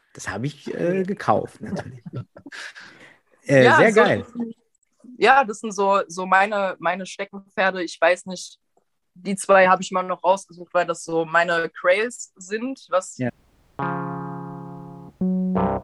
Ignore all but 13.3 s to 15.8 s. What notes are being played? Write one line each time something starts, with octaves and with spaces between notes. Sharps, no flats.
C#3 F3
F#3
C2 G2 C3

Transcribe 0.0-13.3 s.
Das habe ich äh, gekauft, natürlich. Äh, sehr so- geil. Ja, das sind so, so meine, meine Steckenpferde. Ich weiß nicht, die zwei habe ich mal noch rausgesucht, weil das so meine Crails sind, was Ja.